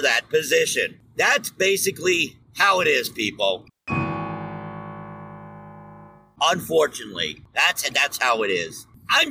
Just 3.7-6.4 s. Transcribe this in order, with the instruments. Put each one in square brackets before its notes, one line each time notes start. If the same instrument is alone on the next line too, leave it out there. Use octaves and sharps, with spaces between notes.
[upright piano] G#1 E3 C#6 D#7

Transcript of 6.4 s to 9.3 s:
Unfortunately, that's that's how it is. I'm